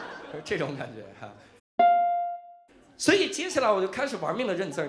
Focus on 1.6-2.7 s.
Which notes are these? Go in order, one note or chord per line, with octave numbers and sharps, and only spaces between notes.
F5